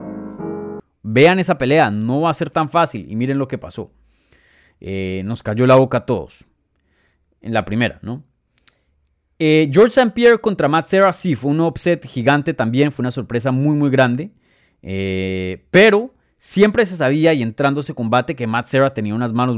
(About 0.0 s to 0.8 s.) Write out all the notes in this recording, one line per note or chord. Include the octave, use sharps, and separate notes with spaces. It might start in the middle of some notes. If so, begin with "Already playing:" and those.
Already playing: G#1 G#2 F#3 A3 D#4
F#1 F#2 E3 G#3